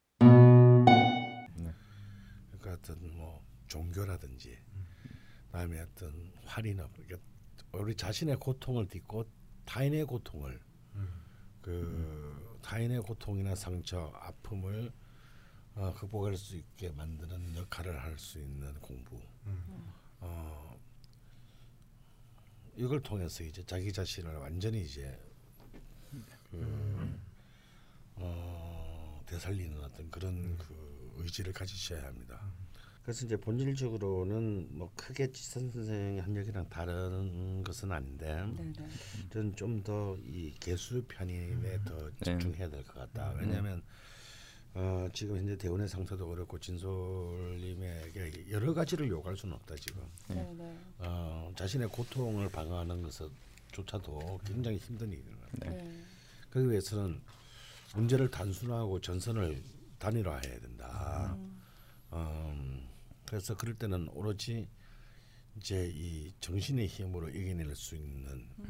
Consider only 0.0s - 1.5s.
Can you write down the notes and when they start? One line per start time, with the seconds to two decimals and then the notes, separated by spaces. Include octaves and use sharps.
0.21 B2
0.87 F#5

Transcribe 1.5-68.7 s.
네. 그러니까 어떤 뭐 종교라든지 다음에 어떤 활인업 그러니까 우리 자신의 고통을 딛고 타인의 고통을 그 타인의 고통이나 상처 아픔을 어, 극복할 수 있게 만드는 역할을 할 수 있는 공부. 어, 이걸 통해서 이제 자기 자신을 완전히 이제 그 어, 되살리는 어떤 그런 그 의지를 가지셔야 합니다. 그래서 이제 본질적으로는 뭐 크게 지선 선생의 한역이랑 다른 것은 아닌데 네네. 저는 좀 더 이 개수 편인에 더 집중해야 될 것 같다. 왜냐하면 어, 지금 현재 대운의 상태도 그렇고 진솔님에게 여러 가지를 요구할 수는 없다 지금. 네네. 어, 자신의 고통을 방어하는 것조차도 굉장히 힘든 일이에요. 네. 그러기 위해서는 문제를 단순화하고 전선을 단일화해야 된다. 음, 그래서 그럴 때는 오로지 이제 이 정신의 힘으로 이겨낼 수 있는